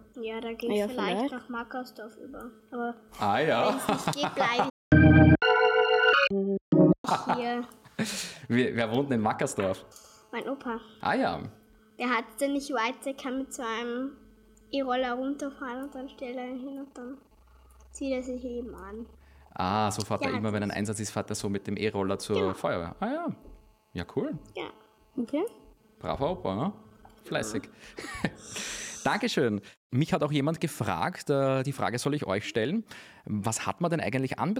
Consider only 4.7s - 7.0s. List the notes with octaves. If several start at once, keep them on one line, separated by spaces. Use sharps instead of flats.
F2 B2 D3 D#3 D#4 G5
A4 B4 F#5 F6
C#5 D#6 F6 F#6
G3
D#3 F3 F#3 C#4 D#4